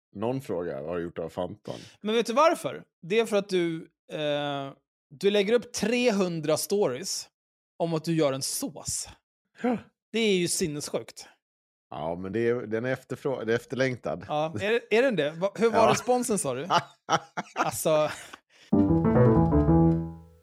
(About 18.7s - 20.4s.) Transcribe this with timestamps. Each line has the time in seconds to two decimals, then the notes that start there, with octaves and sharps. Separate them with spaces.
18.72 G2 G3
18.88 E2 E3
19.04 A2 A3
19.15 B2 B3
19.26 A2 A3
19.35 E2 E3
19.52 D2 D3
19.67 E2 E3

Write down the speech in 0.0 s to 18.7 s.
Någon fråga har du gjort av Fanton? Men vet du varför? Det är för att du, eh, du lägger upp 300 stories om att du gör en sås. Det är ju sinnessjukt. Ja, men det är, den är, efterfrå- det är efterlängtad. Ja, är, är den det? Hur var Ja. responsen sa du? Alltså,